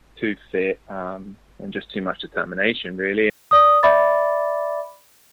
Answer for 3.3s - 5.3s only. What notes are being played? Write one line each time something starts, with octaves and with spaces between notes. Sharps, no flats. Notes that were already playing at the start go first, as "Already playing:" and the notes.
D5 D#6
D5 E5 B5 D6 A6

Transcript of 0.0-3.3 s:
too fit, um, and just too much determination, really.